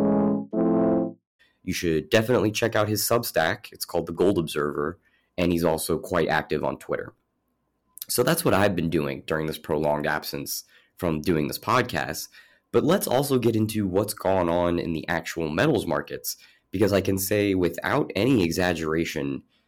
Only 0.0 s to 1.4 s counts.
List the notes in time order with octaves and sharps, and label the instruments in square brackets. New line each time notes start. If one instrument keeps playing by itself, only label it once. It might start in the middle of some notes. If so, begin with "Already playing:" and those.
Already playing: [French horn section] A2 E3 G#3 C#4
A2 F3 A3 C4 E4